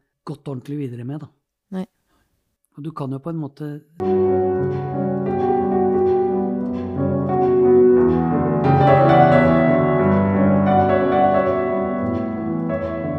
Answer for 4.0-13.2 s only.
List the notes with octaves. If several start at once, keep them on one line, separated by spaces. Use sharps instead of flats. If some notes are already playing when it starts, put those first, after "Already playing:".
Already playing: G2 F#4
F#3 C#4
C#3
G3 C#4
B2 G4
F#4
G4
G3 B3
F#4
B2 G4
G3 B3
F#2
C#3 G3 C#4
B2 F#4
F#3 B3
E2
D3 A3
C#3 G4
D5
C#5 E5
E3 B3
D5 F#5
E2 C#5 E5
D3 F#3
G2
D3 G3 C#4
B2 D5 F#5
C#5 E5
G3 C#4
D5 F#5
B2 C#5 E5
G3 B3
A2
E3 B3
E2 C#5 E5
D3